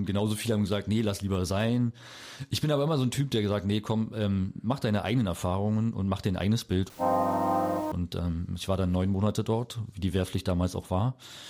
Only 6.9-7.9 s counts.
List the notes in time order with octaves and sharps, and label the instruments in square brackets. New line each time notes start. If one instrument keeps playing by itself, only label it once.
[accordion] G2 F3 C4 D#4